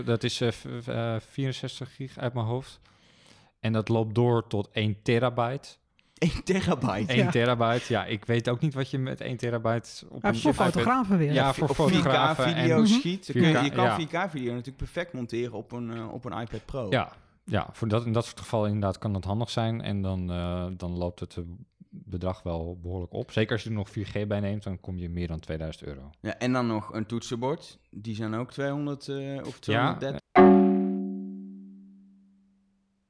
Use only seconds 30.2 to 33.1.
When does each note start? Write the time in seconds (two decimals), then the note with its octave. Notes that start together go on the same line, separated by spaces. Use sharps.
30.36 G3 C#4 F#4 F5 F#5